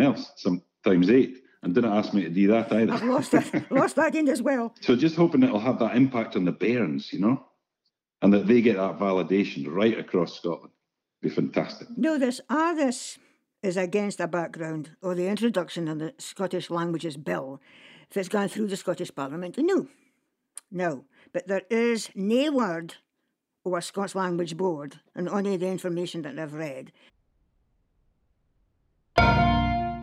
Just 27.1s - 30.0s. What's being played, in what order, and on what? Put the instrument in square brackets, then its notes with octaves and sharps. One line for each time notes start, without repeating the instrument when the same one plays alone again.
[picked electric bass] B1 G2 D3 [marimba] A#3 A#5 F6 [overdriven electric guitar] F4 [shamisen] F5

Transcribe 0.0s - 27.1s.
else, some times eight. And didn't ask me to do that either. I've lost that, lost that in as well. So just hoping it'll have that impact on the bairns, you know, and that they get that validation right across Scotland. Be fantastic. No, this are this is against a background or the introduction of the Scottish Languages Bill that's gone through the Scottish Parliament. No, no, but there is no word or a Scots Language Board and only the information that I've read.